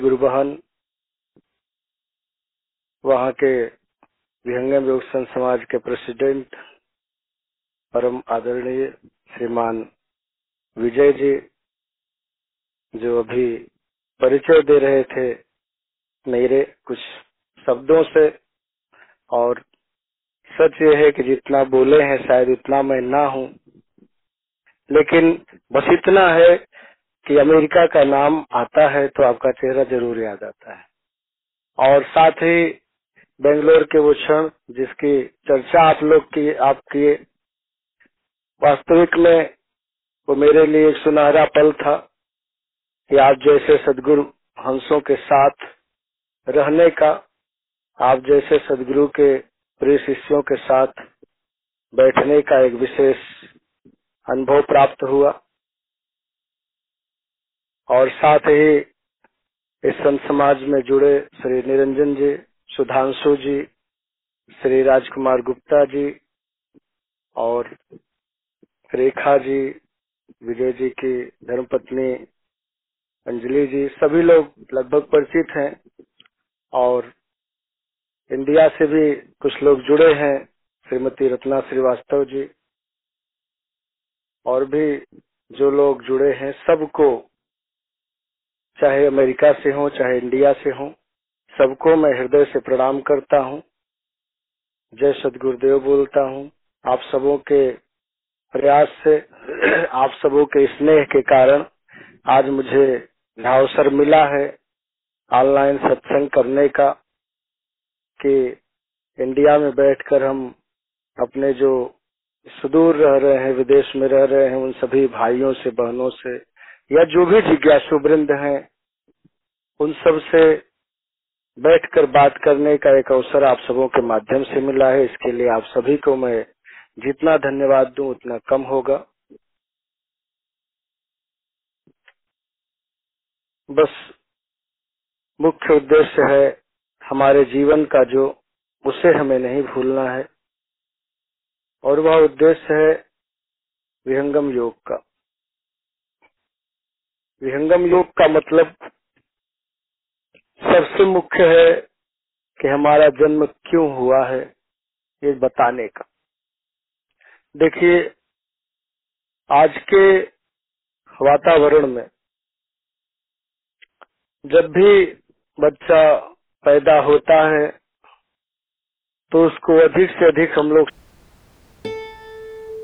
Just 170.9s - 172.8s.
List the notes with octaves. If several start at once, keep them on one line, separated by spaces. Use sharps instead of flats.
A4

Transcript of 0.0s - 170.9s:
गुरु बहन, वहाँ के विहंगम योग संत समाज के प्रेसिडेंट, परम आदरणीय श्रीमान विजय जी, जो अभी परिचय दे रहे थे मेरे कुछ शब्दों से। और सच ये है कि जितना बोले हैं, शायद उतना मैं ना हूँ। लेकिन बस इतना है कि अमेरिका का नाम आता है तो आपका चेहरा ज़रूर याद आता है। और साथ ही बेंगलोर के वो क्षण जिसकी चर्चा आप लोग की, आप किए। वास्तविक में वो मेरे लिए एक सुनहरा पल था कि आप जैसे सदगुरु हंसों के साथ रहने का, आप जैसे सदगुरु के प्रिय शिष्यों के साथ बैठने का एक विशेष अनुभव प्राप्त हुआ। और साथ ही इस संत समाज में जुड़े श्री निरंजन जी सुधांशु जी, श्री राजकुमार गुप्ता जी और रेखा जी, विजय जी की धर्मपत्नी अंजलि जी, सभी लोग लगभग परिचित हैं और इंडिया से भी कुछ लोग जुड़े हैं, श्रीमती रत्ना श्रीवास्तव जी और भी जो लोग जुड़े हैं, सबको चाहे अमेरिका से हो, चाहे इंडिया से हो सबको मैं हृदय से प्रणाम करता हूँ। जय सदगुरुदेव बोलता हूँ। आप सबों के प्रयास से, आप सबों के स्नेह के कारण आज मुझे अवसर मिला है ऑनलाइन सत्संग करने का कि इंडिया में बैठकर हम अपने जो सुदूर रह रहे हैं, विदेश में रह रहे हैं, उन सभी भाइयों से, बहनों से, या जो भी जिज्ञासु वृंद हैं, उन सबसे बैठकर बात करने का एक अवसर आप सबों के माध्यम से मिला है। इसके लिए आप सभी को मैं जितना धन्यवाद दूँ, उतना कम होगा। बस मुख्य उद्देश्य है हमारे जीवन का जो, उसे हमें नहीं भूलना है। और वह उद्देश्य है विहंगम योग का। विहंगम योग का मतलब सबसे मुख्य है कि हमारा जन्म क्यों हुआ है, ये बताने का। देखिए, आज के वातावरण में जब भी बच्चा पैदा होता है तो उसको अधिक से अधिक हम लोग